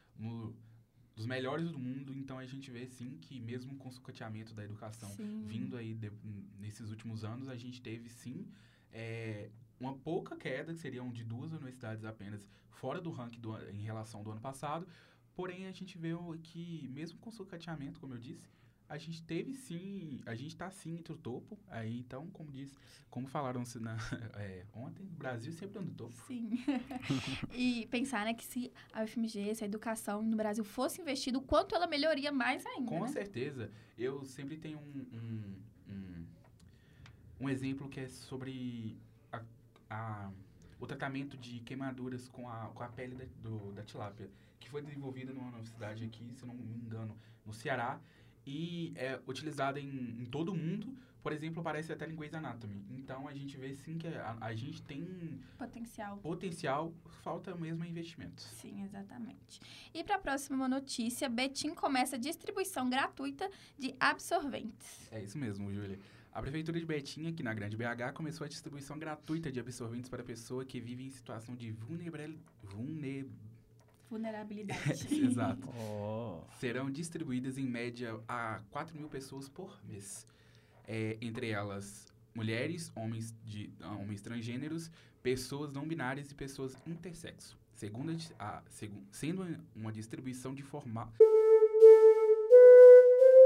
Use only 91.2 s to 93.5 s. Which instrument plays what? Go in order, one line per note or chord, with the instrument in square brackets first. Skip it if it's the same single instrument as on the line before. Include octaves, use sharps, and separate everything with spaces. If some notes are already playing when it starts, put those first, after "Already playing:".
Already playing: [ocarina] A4
A4
B4
C5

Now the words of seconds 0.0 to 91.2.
no, dos melhores do mundo. Então, a gente vê, sim, que mesmo com o sucateamento da educação sim. vindo aí de, nesses últimos anos, a gente teve, sim, é, uma pouca queda, que seriam de duas universidades apenas, fora do ranking do, em relação do ano passado. Porém, a gente vê que, mesmo com o sucateamento, como eu disse, a gente teve sim, a gente está sim entre o topo. Aí, então, como diz, como falaram na, é, ontem, o Brasil sempre no topo. Sim. e pensar, né, que se a UFMG, se a educação no Brasil fosse investido, o quanto ela melhoraria mais ainda. Com né? certeza. Eu sempre tenho um, um, um, um exemplo que é sobre a a, o tratamento de queimaduras com a, com a pele da, do, da tilápia, que foi desenvolvida numa universidade aqui, se não me engano, no Ceará, e é utilizada em, em todo o mundo. Por exemplo, aparece até em Grey's Anatomy. Então, a gente vê sim que a, a gente tem Potencial. potencial, falta mesmo investimento. Sim, exatamente. E para a próxima notícia, Betim começa a distribuição gratuita de absorventes. É isso mesmo, Júlia. A Prefeitura de Betim, aqui na Grande BH, começou a distribuição gratuita de absorventes para pessoa que vive em situação de vulnerabilidade. Vulnerabilidade. Exato. Oh. Serão distribuídas em média a 4 mil pessoas por mês. É, entre elas, mulheres, homens, de, homens transgêneros, pessoas não binárias e pessoas intersexo. Segundo a, sendo uma distribuição de forma,